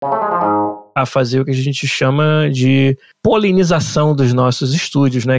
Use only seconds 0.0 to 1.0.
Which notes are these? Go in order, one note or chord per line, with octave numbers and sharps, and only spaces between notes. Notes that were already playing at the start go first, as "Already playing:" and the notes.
C#3
A3
G#3
F3
G#2